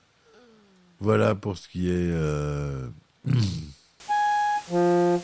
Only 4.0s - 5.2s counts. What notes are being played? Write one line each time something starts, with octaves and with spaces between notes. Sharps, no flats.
G#5
F3